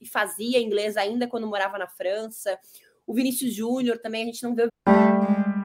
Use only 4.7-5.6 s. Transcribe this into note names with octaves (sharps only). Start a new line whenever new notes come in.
G3 A3 G4
G#3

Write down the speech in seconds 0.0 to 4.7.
e fazia inglês ainda quando morava na França. O Vinícius Júnior também, a gente não vê o